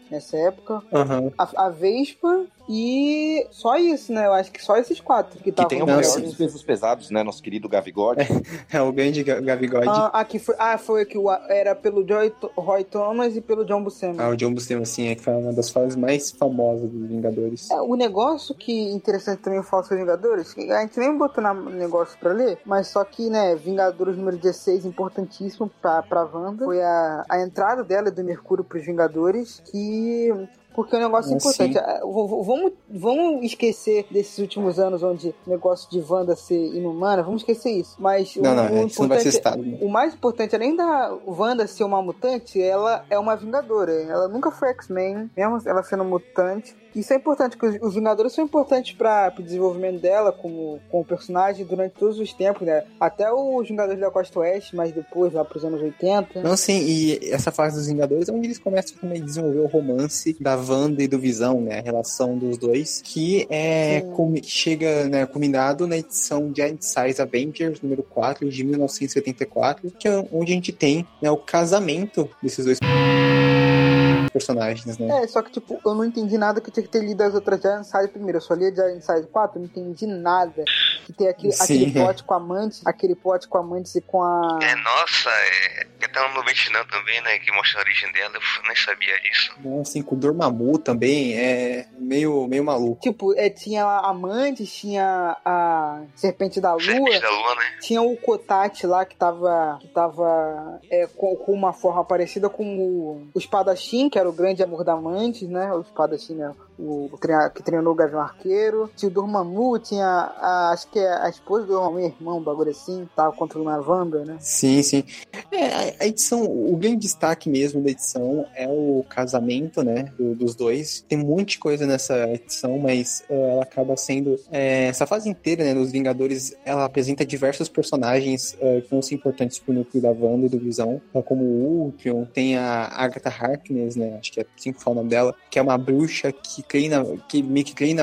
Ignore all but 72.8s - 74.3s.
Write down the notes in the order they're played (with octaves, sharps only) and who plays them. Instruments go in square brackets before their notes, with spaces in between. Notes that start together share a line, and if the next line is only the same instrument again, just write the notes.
[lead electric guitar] C#3 B4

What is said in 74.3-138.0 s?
personagens, né? É, só que tipo, eu não entendi nada que eu tinha que ter lido as outras Giant Size primeiro. Eu só li Giant Size 4, não entendi nada. Que tem aquele, aquele pote com amantes, aquele pote com amantes e com a. É, nossa, é. Que tá no Vietnã também, né? Que mostra a origem dela, eu nem sabia disso. Nossa, assim, com o Dormammu também, é meio, meio maluco. Tipo, é, tinha amantes, tinha a Serpente da Lua. Serpente da Lua, né? Tinha o Kotate lá que tava. que tava é, com, com, uma forma parecida com o, o Espadachim, que era o grande amor da Amantes, né? O Espadachim, né? O, que treinou o Gavião Arqueiro. Tinha o Dormammu, tinha a, acho que é a esposa do Dormammu, irmão, um bagulho assim, tava controlando a Wanda, né? Sim, sim. É, a edição, o grande destaque mesmo da edição é o casamento, né, do, dos dois. Tem de coisa nessa edição, mas uh, ela acaba sendo é, essa fase inteira, né, dos Vingadores, ela apresenta diversos personagens uh, que vão ser importantes pro núcleo da Wanda e do Visão, como o Ultron, tem a Agatha Harkness, né, acho que é assim que fala o nome dela, que é uma bruxa que treina, que meio que treina